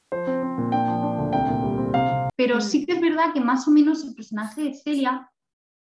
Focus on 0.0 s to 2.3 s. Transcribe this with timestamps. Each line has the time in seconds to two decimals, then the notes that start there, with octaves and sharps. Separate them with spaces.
0.12 F3 C5
0.27 C4
0.43 C4
0.58 A#2
0.72 D4 G5
0.88 F3
1.03 D4
1.18 D2
1.33 C2 G5
1.48 A#2
1.63 G3
1.78 C4
1.94 C3 F5
2.09 C3